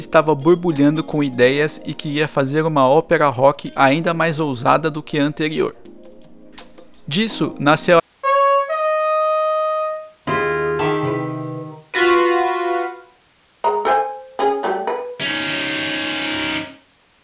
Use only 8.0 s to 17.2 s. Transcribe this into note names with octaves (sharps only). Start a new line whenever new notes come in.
C#5
D#5
D#2 B3 E4 F4 G4 G#4 D#5
D#3 G4 E5 A5
C3 E4 B4
F4 F#4 B4
G#3 A#5
A4 C5 G#5
C#4 G#4
F#3 G3 A3
B4
C#4 D#4